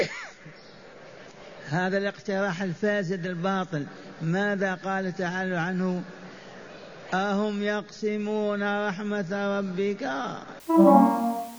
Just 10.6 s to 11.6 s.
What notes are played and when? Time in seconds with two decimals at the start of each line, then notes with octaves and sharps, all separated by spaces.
10.69 E4
10.77 G3
10.86 C#4
10.94 A#3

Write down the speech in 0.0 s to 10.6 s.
هذا الاقتراح الفاسد الباطل. ماذا قال تعالى عنه؟ أهم يقسمون رحمة ربك؟